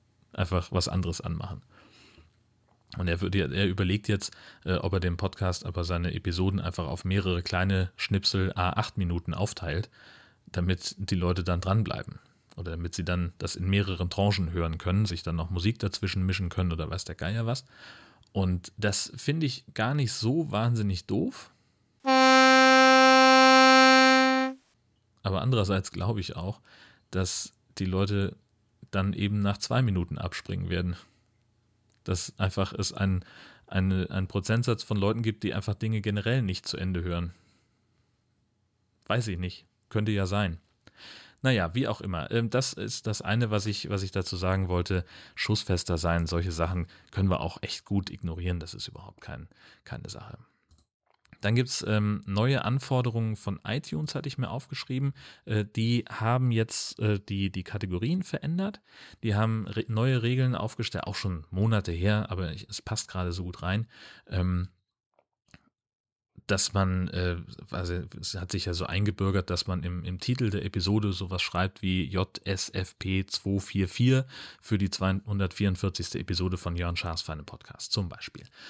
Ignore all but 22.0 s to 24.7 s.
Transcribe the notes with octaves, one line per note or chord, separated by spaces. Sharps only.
C4